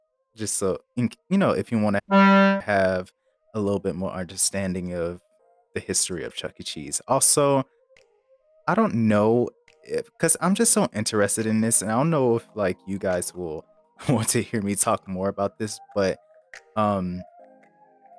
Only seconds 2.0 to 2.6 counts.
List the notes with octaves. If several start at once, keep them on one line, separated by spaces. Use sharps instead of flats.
G3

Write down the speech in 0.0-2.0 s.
Just so you know, if you want to